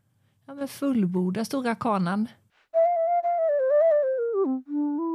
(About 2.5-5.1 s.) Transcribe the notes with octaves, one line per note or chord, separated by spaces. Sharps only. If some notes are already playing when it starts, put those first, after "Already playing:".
E5
F5
E5
F5
F5
E5
D5
C5
D5
E5
D5
C5
A#4
G4
C4
D4
E4